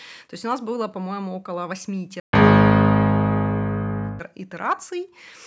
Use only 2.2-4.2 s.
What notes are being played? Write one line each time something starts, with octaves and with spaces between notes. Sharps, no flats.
G#1 G#3